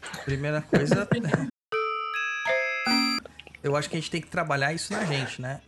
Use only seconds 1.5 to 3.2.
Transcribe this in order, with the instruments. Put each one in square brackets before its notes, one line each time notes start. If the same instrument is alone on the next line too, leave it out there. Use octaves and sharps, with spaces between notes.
[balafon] A4 [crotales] D#6 E6 D7
[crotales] G#6 D#7 E7
[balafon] C5 E5 A#5 [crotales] G#6 C7 C#7
[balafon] A#3 C#4 [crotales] D#6 [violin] D7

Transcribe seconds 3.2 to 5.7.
eu acho que a gente tem que trabalhar isso na gente, né?